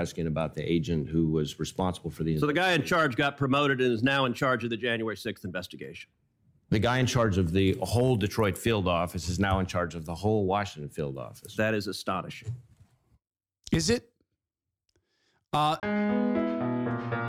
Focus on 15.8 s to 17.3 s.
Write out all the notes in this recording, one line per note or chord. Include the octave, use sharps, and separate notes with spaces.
G#3
B3
E4
B2
A#2
A#2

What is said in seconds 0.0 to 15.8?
asking about the agent who was responsible for the. So the guy in charge got promoted and is now in charge of the January 6th investigation. The guy in charge of the whole Detroit field office is now in charge of the whole Washington field office. That is astonishing. Is it? Uh,